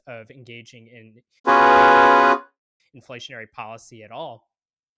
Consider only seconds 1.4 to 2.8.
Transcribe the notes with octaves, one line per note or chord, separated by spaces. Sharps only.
B3 C#4 F4 F#4 G#4 B4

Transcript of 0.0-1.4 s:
of engaging in